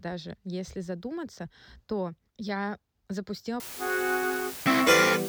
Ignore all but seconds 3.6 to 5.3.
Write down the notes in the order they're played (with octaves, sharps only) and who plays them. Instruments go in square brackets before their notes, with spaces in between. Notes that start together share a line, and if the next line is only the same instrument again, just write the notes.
[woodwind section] C4 F#4 G#4
[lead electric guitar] C4 E4 [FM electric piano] E5 C#6 E6
[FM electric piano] E3 G3 B3 [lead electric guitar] A4 C5 [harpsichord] B4 D5 [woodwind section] F6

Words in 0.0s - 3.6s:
даже, если задуматься, то я запустила